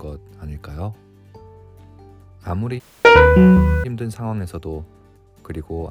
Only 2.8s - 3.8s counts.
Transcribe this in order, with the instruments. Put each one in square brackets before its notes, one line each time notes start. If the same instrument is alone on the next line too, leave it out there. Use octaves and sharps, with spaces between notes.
[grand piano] A#4
[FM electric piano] D#2 [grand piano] B4
[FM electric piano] F#3
D#2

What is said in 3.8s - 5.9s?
힘든 상황에서도 그리고